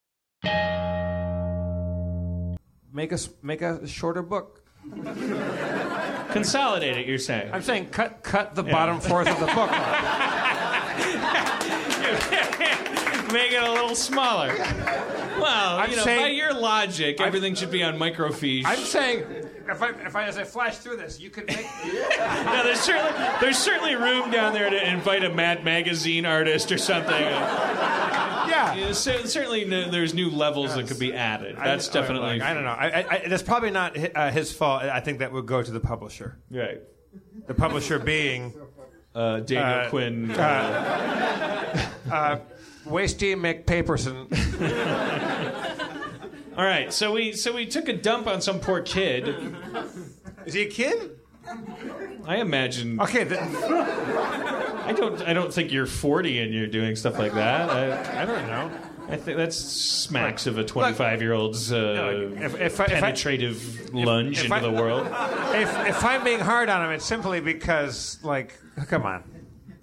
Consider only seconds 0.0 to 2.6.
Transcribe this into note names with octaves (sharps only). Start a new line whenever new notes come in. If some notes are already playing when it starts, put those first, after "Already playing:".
F2 D#5 G#5